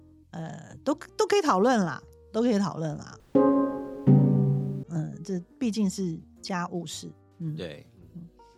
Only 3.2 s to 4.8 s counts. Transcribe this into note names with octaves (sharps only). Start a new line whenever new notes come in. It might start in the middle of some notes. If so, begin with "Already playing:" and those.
C#4 G#4 C5
C#3 G3 B3 G4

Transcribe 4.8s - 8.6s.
嗯，这毕竟是家务事。嗯，，对，